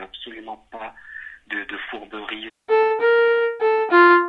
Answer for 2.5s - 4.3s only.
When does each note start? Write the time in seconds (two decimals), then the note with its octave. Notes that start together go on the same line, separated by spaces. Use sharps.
2.69 A4
3.00 A#4
3.61 A4
3.91 F4